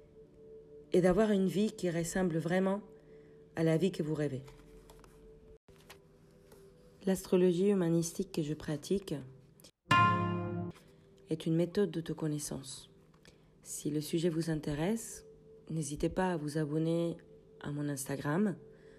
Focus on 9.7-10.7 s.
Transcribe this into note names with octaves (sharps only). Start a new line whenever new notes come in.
G#2 F3 F4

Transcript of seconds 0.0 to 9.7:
et d'avoir une vie qui ressemble vraiment à la vie que vous rêvez. L'astrologie humanistique que je pratique